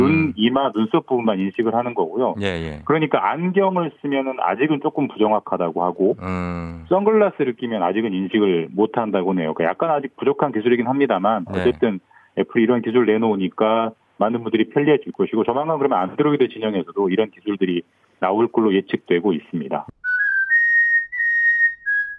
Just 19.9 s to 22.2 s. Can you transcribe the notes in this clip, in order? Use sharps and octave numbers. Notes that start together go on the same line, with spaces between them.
F#6
G#6
G6
A#6
B6
A#6
G#6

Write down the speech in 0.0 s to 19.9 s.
눈, 이마, 눈썹 부분만 인식을 하는 거고요. 예, 예. 그러니까 안경을 쓰면은 아직은 조금 부정확하다고 하고 음. 선글라스를 끼면 아직은 인식을 못 한다고 해요. 그러니까 약간 아직 부족한 기술이긴 합니다만 네. 어쨌든 애플이 이런 기술 내놓으니까 많은 분들이 편리해질 것이고 조만간 그러면 안드로이드 진영에서도 이런 기술들이 나올 걸로 예측되고 있습니다.